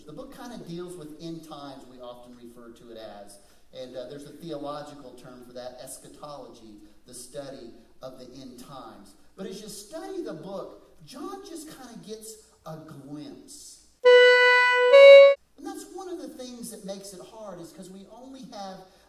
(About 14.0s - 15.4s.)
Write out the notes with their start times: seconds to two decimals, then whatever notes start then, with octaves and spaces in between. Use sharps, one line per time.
14.05 B4
14.92 C#5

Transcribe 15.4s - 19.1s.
And that's one of the things that makes it hard, is because we only have